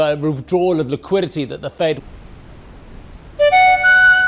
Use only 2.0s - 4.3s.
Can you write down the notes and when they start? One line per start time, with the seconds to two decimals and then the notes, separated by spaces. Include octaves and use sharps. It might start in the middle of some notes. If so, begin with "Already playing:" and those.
3.40 D5
3.52 F#5
3.83 F#6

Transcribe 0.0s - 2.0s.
uh, withdrawal of liquidity that the Fed